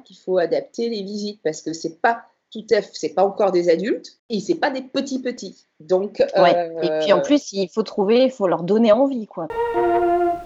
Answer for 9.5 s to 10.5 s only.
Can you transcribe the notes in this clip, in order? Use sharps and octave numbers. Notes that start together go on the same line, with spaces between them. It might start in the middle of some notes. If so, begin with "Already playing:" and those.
Already playing: A#4
F4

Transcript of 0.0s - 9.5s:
qu'il faut adapter les visites parce que c'est pas tout à fait, c'est pas encore des adultes et c'est pas des petits petits. Donc, et puis en euh, plus, il faut trouver, il faut leur donner envie, quoi,